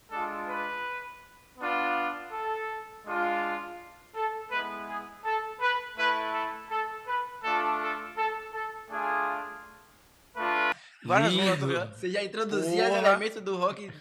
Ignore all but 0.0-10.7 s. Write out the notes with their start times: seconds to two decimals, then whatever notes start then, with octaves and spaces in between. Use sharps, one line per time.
0.11 G#3 D4 F4 A4
0.48 B4
1.58 B3 D4 F4
2.31 A4
3.05 G#3 D4 F4
4.14 A4
4.51 G#3 B3 E4 B4
4.88 G#4
5.24 A4
5.61 B4
5.97 A3 E4 B4
6.33 A4
6.70 A4
7.07 B4
7.43 A3 D4 F4 A4
7.80 A4
8.17 A4
8.53 A4
8.90 A3 D4 F4 G#4
10.36 A3 D4 F4 B4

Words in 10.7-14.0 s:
Várias zonas, tá ligado? Você já introduzia os Porra. elementos do rock.